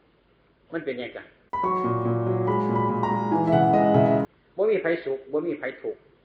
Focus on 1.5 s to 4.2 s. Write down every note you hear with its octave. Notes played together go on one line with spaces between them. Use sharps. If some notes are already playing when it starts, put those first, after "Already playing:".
B5
F#3 C#6
A#2
A#2
F#3
G#3 B5
A#2
B5
A#2
A#5
G#3
E3 G#5
E5
C#3 F#5
G#3 D#5
C#3 E5
E5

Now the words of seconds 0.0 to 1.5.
มันเป็นย่างไร